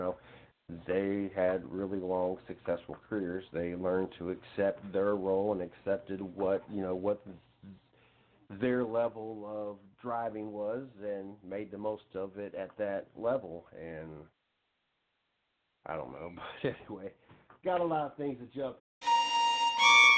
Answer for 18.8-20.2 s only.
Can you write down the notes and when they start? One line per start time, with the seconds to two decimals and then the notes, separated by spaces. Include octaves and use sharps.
19.03 A#5
19.79 C#6 D6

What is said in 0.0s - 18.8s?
know, they had really long, successful careers. They learned to accept their role and accepted what you know what their level of driving was, and made the most of it at that level. And I don't know, but anyway, got a lot of things to jump